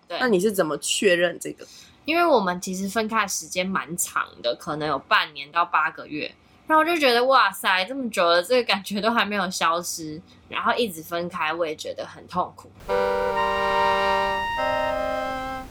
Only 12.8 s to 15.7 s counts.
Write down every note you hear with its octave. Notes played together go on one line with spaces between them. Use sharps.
G3 A#4 B4
A#5 C6
C4 D5 D#5